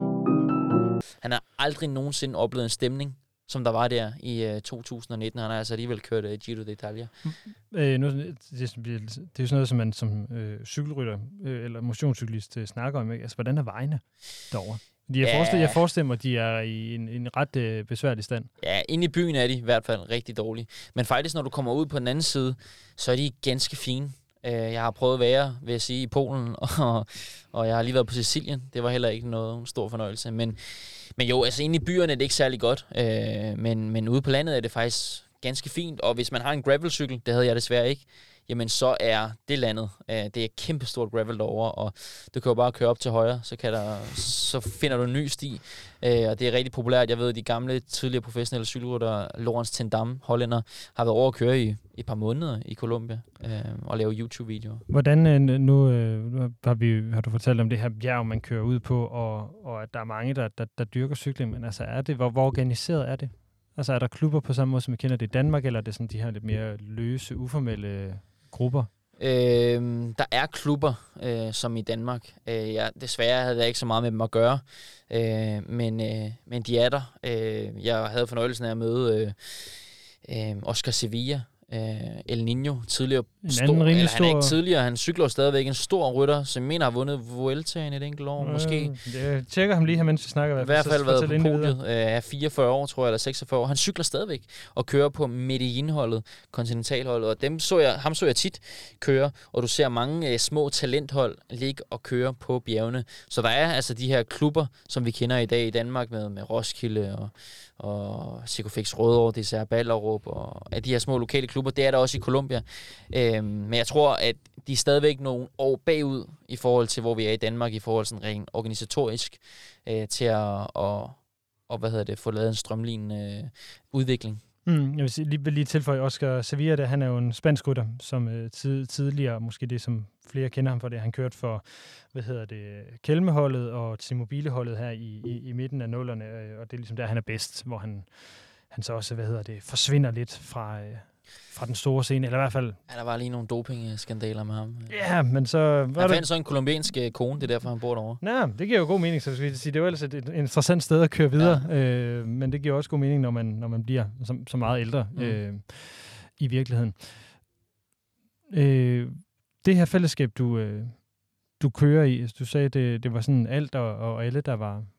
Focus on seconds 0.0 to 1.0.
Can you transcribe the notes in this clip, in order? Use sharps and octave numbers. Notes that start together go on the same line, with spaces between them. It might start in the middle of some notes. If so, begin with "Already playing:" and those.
Already playing: C3 E3 G3
C3 D#3 G3 D#6
E6
A#2 F#3 E6